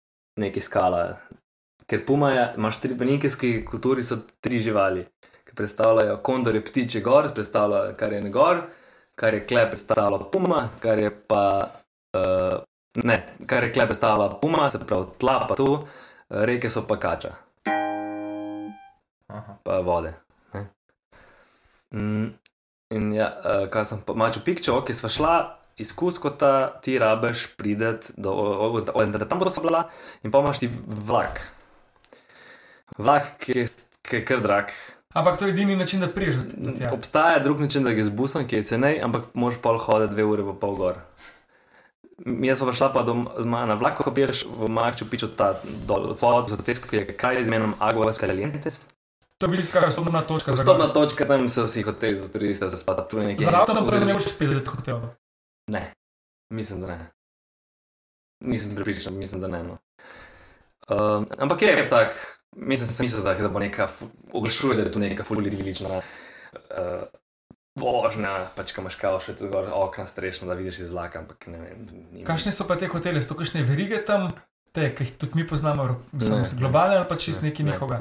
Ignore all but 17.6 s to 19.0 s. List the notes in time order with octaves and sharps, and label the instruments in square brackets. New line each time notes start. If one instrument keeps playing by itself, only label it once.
[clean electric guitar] G#2 [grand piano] G5 G#5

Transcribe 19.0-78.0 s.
Aha. pa vode. Ne. Mm, in ja, uh, kaj sem pa mačo pikčo, ki sva šla. Izkus, kot ti rabeš prideti do, o- o- o- da tam bodo bila, in pa imaš ti vlak. Vlak, ki je, ki je kar drag. Ampak to je edini način, da priješ do tja. Obstaja drug način, da greš z busom, ki je cenej, ampak moraš pol hoditi dve ure pa pol gor. Mi smo prišla pa do, z ma- na vlak, ko piješ v Maču Piču ta dol, od od tesko, ki je kraj z imenom Aguas Calientes. To bi bila stopna točka Stopna točka, tam so vsi hoteli za turiste, da spada tu nekje. Za avto naprej ne boš spet do hotela. Ne, mislim, da ne. Nisem pripričan, mislim, da ne. No. Um, ampak je tak, mislim, sem mislil, da, da bo neka, oglašuje, da je tu neka fulidilična uh, vožnja, pač ko imaš kao še zgor okna strešno, da vidiš iz vlaka, ampak ne vem. ni- Kakšne so pa te hotele, so kakšne verige tam, te, ki jih tudi mi poznamo, mislim, ne. globalne ali pa čist neki ne, njihovega.